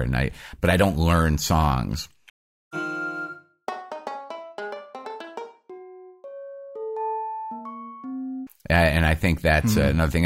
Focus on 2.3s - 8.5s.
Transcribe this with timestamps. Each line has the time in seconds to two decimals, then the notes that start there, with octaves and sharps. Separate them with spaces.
2.73 D#3 F3 F6
3.68 F#4
3.92 D#4
4.07 C#4
4.30 E4
4.58 G#3
4.72 D5
4.95 C4
5.06 A4
5.20 E4
5.37 A#4
5.70 F#4
6.24 C#5
6.75 A4
6.97 A5
7.51 A#3
7.65 C#6
8.04 C4